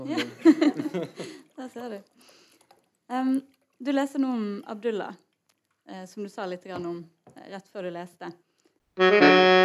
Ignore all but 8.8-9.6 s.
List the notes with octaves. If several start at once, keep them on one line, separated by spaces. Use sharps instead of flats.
F#3
G#3
D3 F#3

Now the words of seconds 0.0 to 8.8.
Ja. Der ser du. Um, du leser noe om Abdullah, eh, som du sa litt om eh, rett før du leste.